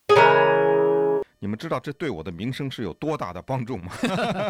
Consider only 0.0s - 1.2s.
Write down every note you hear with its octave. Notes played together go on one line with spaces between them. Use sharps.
G#4
C#3 E3 G#3 A#4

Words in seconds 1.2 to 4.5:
你们知道这对我的名声是有多大的帮助吗？